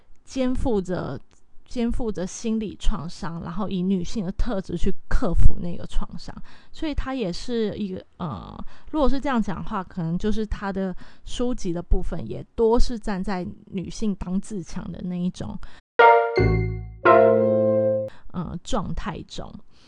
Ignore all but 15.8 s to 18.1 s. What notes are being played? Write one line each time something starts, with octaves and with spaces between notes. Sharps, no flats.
A#4 D5 F5
A1 F#4 C7
A2 F4 A#4 C5 E5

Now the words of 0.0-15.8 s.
肩负着。肩负着心理创伤，然后以女性的特质去克服那个创伤，所以他也是一个呃，如果是这样讲的话，可能就是他的书籍的部分也多是站在女性当自强的那一种